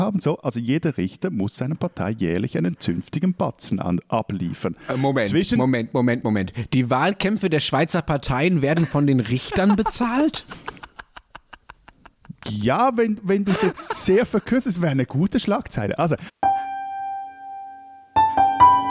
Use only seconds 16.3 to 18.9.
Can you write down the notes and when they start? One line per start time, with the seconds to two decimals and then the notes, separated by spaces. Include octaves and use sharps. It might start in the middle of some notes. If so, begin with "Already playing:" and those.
16.43 G5
18.16 A5
18.37 G5
18.60 B5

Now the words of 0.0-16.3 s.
haben. So, also jeder Richter muss seiner Partei jährlich einen zünftigen Batzen an, abliefern. Äh, Moment, Zwischen Moment, Moment, Moment. Die Wahlkämpfe der Schweizer Parteien werden von den Richtern bezahlt? Ja, wenn, wenn du es jetzt sehr verkürzt, es wäre eine gute Schlagzeile. Also